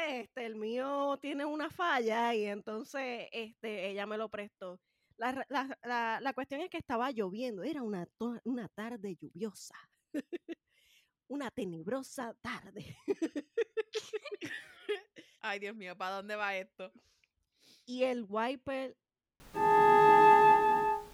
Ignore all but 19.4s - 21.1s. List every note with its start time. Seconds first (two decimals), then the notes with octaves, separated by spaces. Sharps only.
19.59 G#4 A5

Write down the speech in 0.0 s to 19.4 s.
este, el mío tiene una falla y entonces este, ella me lo prestó. La, la- la- la cuestión es que estaba lloviendo, era una, una tarde lluviosa, una tenebrosa tarde. Ay, Dios mío, ¿para dónde va esto? Y el wiper